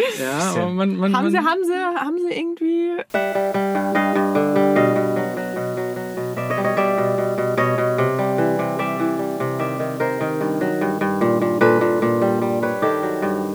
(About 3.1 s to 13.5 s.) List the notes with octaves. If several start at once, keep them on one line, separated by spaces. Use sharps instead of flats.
G3 E5 F#5
G3
G3
G2
G2 D#5 F5
G2
D3
G3
B2 D#5 F5
B2
F#3
F#3
B2
F#3
F#3
B2
B2 D5 E5
C#5 D#5
G3
C#5 D#5
G3 D5 E5
B2
B2
B2
B2 C#5 D#5
B2
C3
G3
E3
C3
G3 D5 E5
E3
G3
C3
D#3 D5 E5
D#3
D#3 A#4 C5
D#3
G2
F#3
G2
G2
A#2
A#2
A#2 A4 B4
A#2
A#2
G3
G3
G3 B4 C#5
D#3 G4 A4
F#3
G2